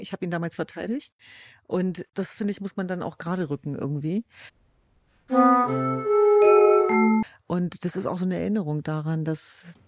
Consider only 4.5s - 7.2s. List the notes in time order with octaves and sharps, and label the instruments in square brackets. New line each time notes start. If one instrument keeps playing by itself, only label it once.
[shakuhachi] B3 [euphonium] C4
[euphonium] C3 [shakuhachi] A4
[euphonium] G#4
[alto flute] F#4 [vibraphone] D#5
[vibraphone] A3